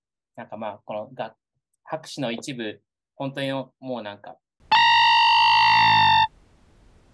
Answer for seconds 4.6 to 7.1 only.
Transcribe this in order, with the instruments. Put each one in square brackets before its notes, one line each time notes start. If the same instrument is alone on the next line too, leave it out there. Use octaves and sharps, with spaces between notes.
[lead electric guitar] A5 A#5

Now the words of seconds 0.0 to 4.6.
なんかまあ、この学、博士の一部、本当にもうなんか